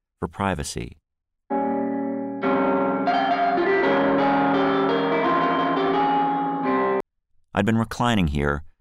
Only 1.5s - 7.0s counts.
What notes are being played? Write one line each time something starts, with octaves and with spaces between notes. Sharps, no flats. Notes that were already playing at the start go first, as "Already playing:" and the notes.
Already playing: A#2 G3 A#3 C#4 G#5
F2 C3 G3 C#4
F5
G5
F5
F4
G4
C#3 E3 G#3 C#4 A#4
G#4
G4
A#4
E4
F2 C#3 E3 F4
F4
F4
G4
G#4
C3 G3 C4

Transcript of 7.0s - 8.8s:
I'd been reclining here,